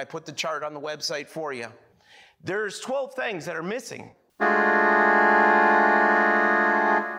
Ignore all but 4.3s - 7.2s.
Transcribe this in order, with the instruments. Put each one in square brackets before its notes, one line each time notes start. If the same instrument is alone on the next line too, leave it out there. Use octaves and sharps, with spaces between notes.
[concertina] G#3 A3 D4 F4 F#4 G#4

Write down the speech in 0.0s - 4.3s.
I put the chart on the website for you. There's 12 things that are missing.